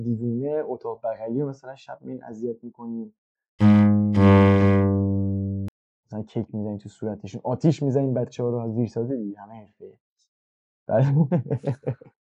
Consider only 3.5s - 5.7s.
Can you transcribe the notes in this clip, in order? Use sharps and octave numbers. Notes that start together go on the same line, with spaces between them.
G#2
G2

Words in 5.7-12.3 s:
مثلا کیک می‌زنین تو صورتشون. آتیش می‌زنین بچه ها رو از زیر سازی دیگه. همه حرفه. بعد